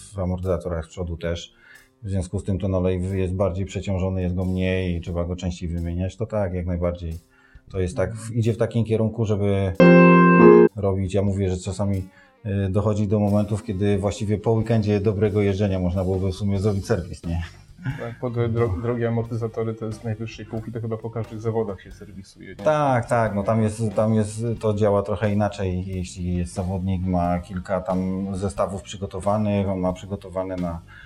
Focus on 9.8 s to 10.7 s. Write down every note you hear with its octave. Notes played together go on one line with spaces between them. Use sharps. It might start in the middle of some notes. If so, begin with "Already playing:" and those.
Already playing: F3 C4 G4 A#4 C5
A#3 F4 G#4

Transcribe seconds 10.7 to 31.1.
robić. Ja mówię, że czasami dochodzi do momentów, kiedy właściwie po weekendzie dobrego jeżdżenia można byłoby w sumie zrobić serwis, nie? Tak, po dro, drogie amortyzatory to jest najwyższej półki, to chyba po każdych zawodach się serwisuje. Nie? Tak, tak, no tam jest, tam jest, to działa trochę inaczej. Jeśli jest zawodnik, ma kilka tam zestawów przygotowanych, on ma przygotowane na,